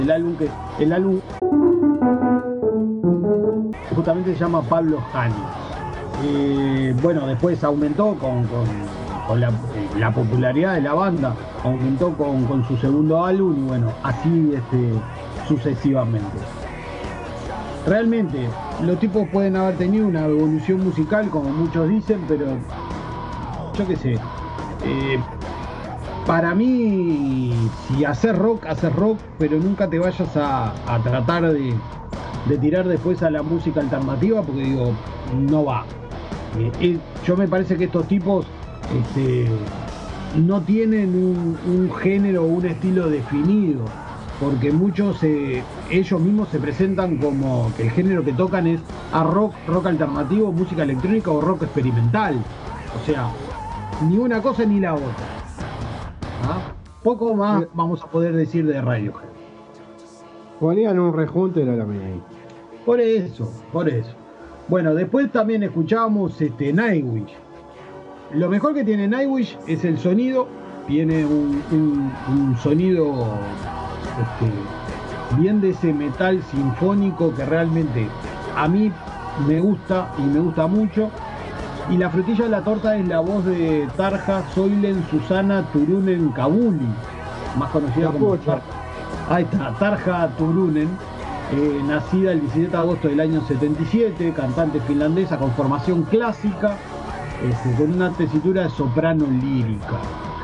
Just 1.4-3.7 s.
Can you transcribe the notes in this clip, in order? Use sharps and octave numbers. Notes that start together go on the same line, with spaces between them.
F#4
D4
F4
D4
B3
B3
A3
F3
G#3
A3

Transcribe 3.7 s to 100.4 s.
justamente se llama Pablo Hani. Eh, bueno, después aumentó con, la, la popularidad de la banda, aumentó con, su segundo álbum y bueno, así este, sucesivamente. Realmente, los tipos pueden haber tenido una evolución musical, como muchos dicen, pero yo qué sé. eh, para mí, si hacer rock, hacer rock, pero nunca te vayas a, tratar de tirar después a la música alternativa, porque digo, no va. Eh, yo me parece que estos tipos este, no tienen un, un género o un estilo definido, porque muchos eh, ellos mismos se presentan como que el género que tocan es a rock, rock alternativo, música electrónica o rock experimental. O sea, ni una cosa ni la otra. ¿Ah? Poco más vamos a poder decir de Radiohead. Ponían un rejunte era la. Por eso, por eso. Bueno, después también escuchamos este Nightwish. Lo mejor que tiene Nightwish es el sonido. Tiene un, un- un sonido este, bien de ese metal sinfónico que realmente a mí me gusta y me gusta mucho. Y la frutilla de la torta es la voz de Tarja Soilen Susana Turunen Kabuli, más conocida como. Tarja. Ahí está, Tarja Turunen, eh, nacida el 17 de agosto del año 77, cantante finlandesa con formación clásica, este, con una tesitura de soprano lírica.